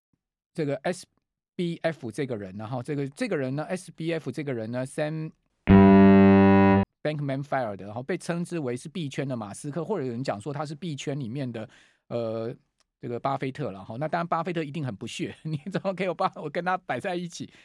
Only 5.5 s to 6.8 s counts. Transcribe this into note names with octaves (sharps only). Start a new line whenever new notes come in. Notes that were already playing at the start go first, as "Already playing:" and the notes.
G2